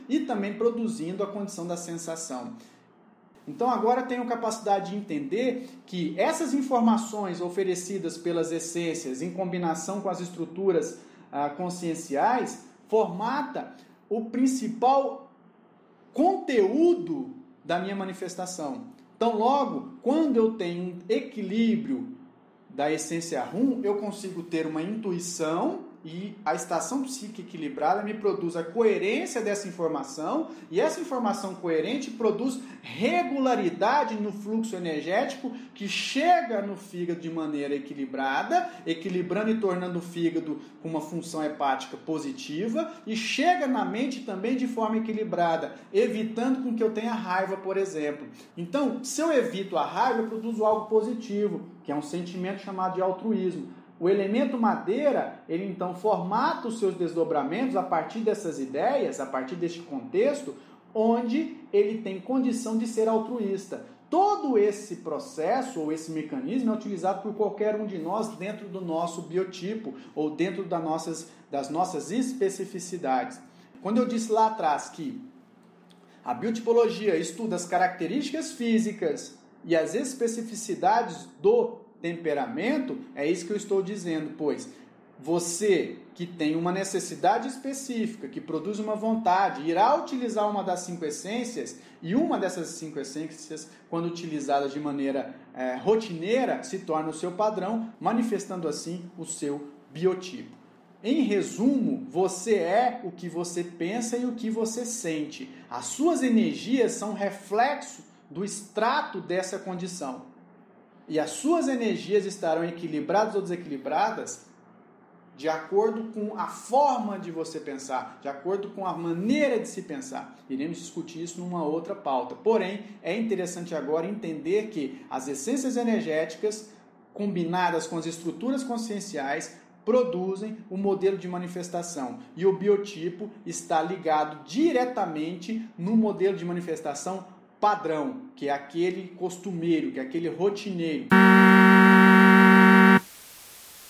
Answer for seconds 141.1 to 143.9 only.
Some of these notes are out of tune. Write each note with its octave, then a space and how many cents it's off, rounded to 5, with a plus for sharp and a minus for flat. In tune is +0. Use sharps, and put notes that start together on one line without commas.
G3 -45 A#3 +0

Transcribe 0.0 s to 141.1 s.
e também produzindo a condição da sensação. Então agora tenho capacidade de entender que essas informações oferecidas pelas essências em combinação com as estruturas ah, conscienciais formata o principal conteúdo da minha manifestação. Então logo, quando eu tenho um equilíbrio da essência rum, eu consigo ter uma intuição e a estação psíquica equilibrada me produz a coerência dessa informação e essa informação coerente produz regularidade no fluxo energético que chega no fígado de maneira equilibrada, equilibrando e tornando o fígado com uma função hepática positiva e chega na mente também de forma equilibrada, evitando com que eu tenha raiva, por exemplo. Então, se eu evito a raiva, eu produzo algo positivo, que é um sentimento chamado de altruísmo. O elemento madeira, ele então formata os seus desdobramentos a partir dessas ideias, a partir deste contexto, onde ele tem condição de ser altruísta. Todo esse processo ou esse mecanismo é utilizado por qualquer um de nós dentro do nosso biotipo ou dentro das nossas, das nossas especificidades. Quando eu disse lá atrás que a biotipologia estuda as características físicas e as especificidades do temperamento, é isso que eu estou dizendo, pois você que tem uma necessidade específica, que produz uma vontade, irá utilizar uma das cinco essências, e uma dessas cinco essências, quando utilizadas de maneira é, rotineira, se torna o seu padrão, manifestando assim o seu biotipo. Em resumo, você é o que você pensa e o que você sente. As suas energias são reflexo do extrato dessa condição e as suas energias estarão equilibradas ou desequilibradas de acordo com a forma de você pensar, de acordo com a maneira de se pensar. Iremos discutir isso numa outra pauta. Porém, é interessante agora entender que as essências energéticas combinadas com as estruturas conscienciais produzem o modelo de manifestação e o biotipo está ligado diretamente no modelo de manifestação padrão, que é aquele costumeiro, que é aquele rotineiro,